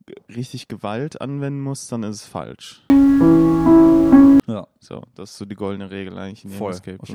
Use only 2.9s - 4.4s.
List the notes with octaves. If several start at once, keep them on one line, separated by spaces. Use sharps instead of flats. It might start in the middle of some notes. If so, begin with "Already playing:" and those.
Already playing: C#4
E3
E4
C#4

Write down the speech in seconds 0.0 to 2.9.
richtig Gewalt anwenden musst, dann ist es falsch.